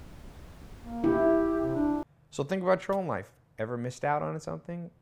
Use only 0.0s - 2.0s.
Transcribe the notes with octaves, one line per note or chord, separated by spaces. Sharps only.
A#3
E4 G4
C3
D4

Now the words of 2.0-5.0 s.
So think about your own life. Ever missed out on something?